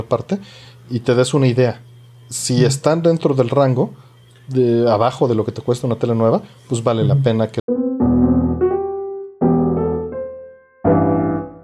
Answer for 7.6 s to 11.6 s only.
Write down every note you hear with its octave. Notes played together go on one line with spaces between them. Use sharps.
B3
C4
E1 E2 B2
C4
F#4
G4
E1 E2 B2 G4
A4
C5
A1 G2 E3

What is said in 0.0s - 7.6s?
de parte y te des una idea. Si están dentro del rango, de abajo de lo que te cuesta una tele nueva, pues vale la pena que